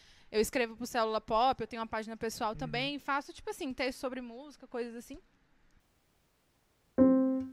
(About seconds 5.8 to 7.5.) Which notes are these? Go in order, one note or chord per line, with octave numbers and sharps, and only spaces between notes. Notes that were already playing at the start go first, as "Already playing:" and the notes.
C4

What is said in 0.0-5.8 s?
eu escrevo pro Célula Pop, eu tenho uma página pessoal também, faço, tipo assim, texto sobre música, coisas assim.